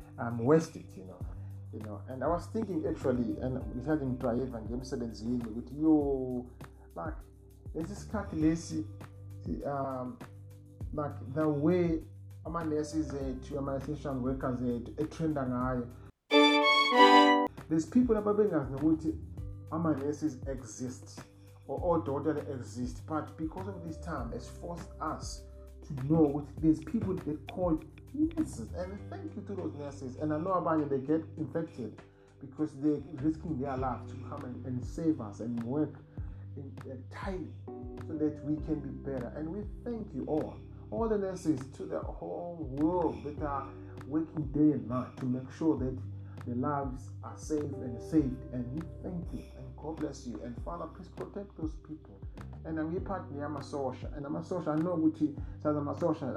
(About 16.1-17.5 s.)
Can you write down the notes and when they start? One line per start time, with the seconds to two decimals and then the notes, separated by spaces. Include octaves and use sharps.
16.32 D4 A4 D6
16.64 C#6
16.95 B3 D4 G4 B5